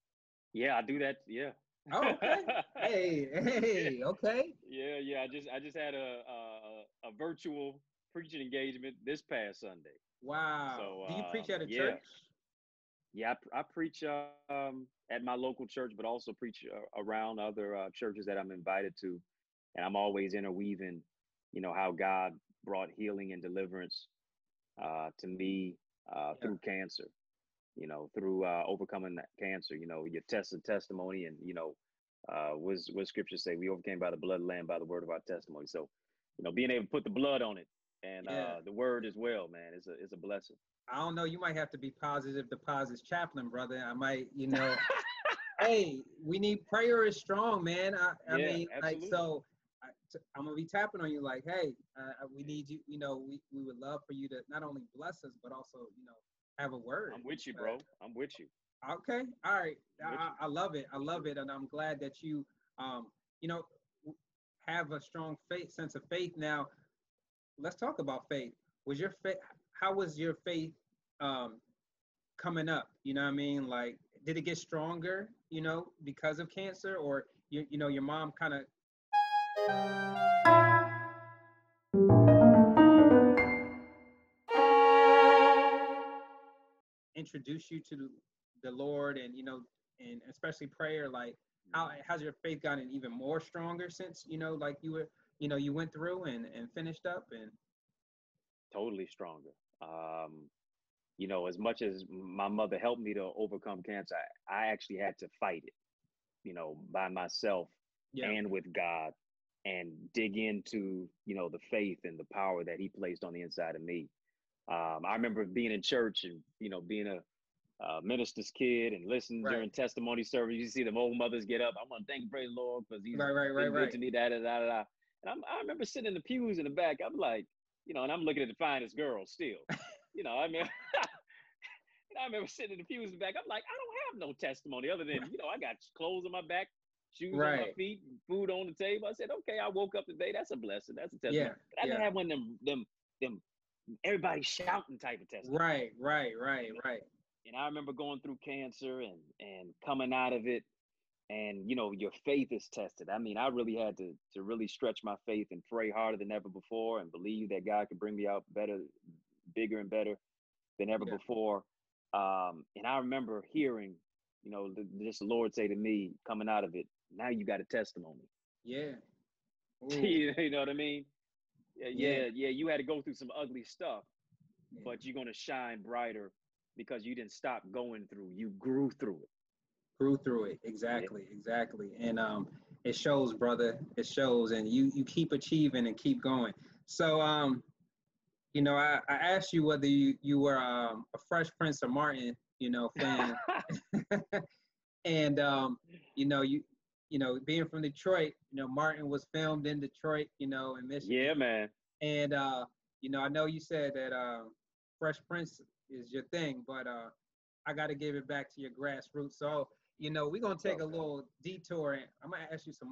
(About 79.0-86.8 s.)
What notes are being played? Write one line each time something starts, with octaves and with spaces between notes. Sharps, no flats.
G#5
G#4 C5 D#5
C3 G3 G5
F5
A#2 E4
G3
A#1
D#5
A#3
A3
D#4
D4
B3
C7
C#4 A#4